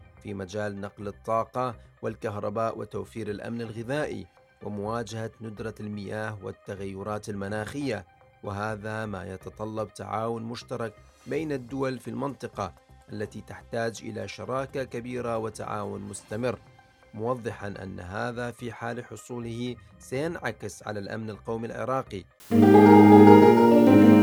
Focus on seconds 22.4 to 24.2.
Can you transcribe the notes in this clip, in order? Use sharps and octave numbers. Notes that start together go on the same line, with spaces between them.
G#2 A#3
G4
G#4
A#4
G#4
G#4
A#4
A#2 A#4
A#4
D4
G#2 C4
A#3